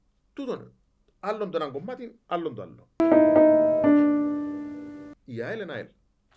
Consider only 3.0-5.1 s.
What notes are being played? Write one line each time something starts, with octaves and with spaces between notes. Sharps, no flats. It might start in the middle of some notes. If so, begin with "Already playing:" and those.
Already playing: E4
D#4
D#4
D4